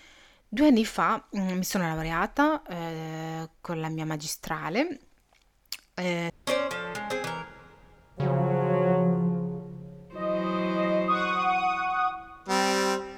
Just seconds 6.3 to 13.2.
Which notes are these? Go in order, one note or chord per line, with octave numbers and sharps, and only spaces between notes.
C#4 D4 C5 D5
F3 A4
G#3
C4 G#4
E3 A#4
C#3 F3 F#3
E3 F#3 C5 D#5
F#5 C#6 D#6
G3 C4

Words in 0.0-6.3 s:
Due anni fa mm, mi sono laureata eh, con la mia magistrale, eh,